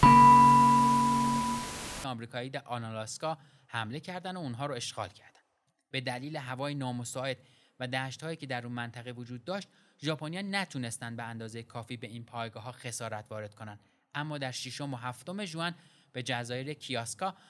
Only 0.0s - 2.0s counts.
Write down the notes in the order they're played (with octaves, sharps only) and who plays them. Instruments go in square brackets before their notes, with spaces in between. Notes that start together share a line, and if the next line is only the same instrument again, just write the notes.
[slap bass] C#3 A#3 [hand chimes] B5